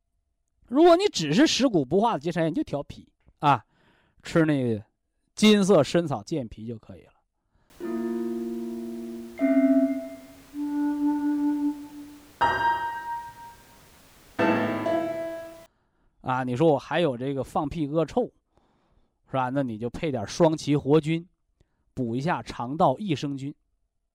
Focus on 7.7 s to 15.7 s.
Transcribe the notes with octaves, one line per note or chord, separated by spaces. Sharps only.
A#3 E4 F4
C4 C#4 E5 C7
D4
A#5 G6
G#1 A2 B3 E4 A5
E4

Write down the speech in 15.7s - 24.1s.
啊，你说我还有这个放屁恶臭，是吧？那你就配点双歧活菌，补一下肠道益生菌。